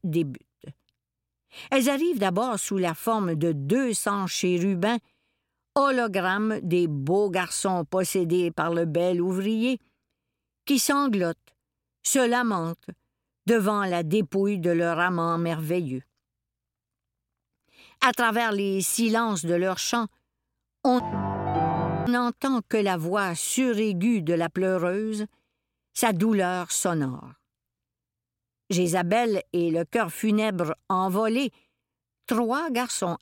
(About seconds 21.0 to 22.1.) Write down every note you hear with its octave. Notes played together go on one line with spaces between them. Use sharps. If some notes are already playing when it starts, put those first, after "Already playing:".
Already playing: G1 A5
G2
G1
F#5
E3 G5
G1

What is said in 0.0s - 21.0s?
débute. Elles arrivent d'abord sous la forme de deux cents chérubins, hologrammes des beaux garçons possédés par le bel ouvrier, qui sanglotent, se lamentent devant la dépouille de leur amant merveilleux. À travers les silences de leurs chants, on